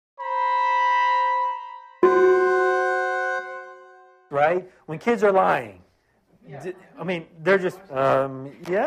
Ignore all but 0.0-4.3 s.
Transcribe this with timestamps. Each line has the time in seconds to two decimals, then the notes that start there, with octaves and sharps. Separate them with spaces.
0.20 C5 A#5 B5
2.03 F#4 C5 F#5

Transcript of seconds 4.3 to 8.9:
Right? When kids are lying, d- I mean, they're just um, yeah.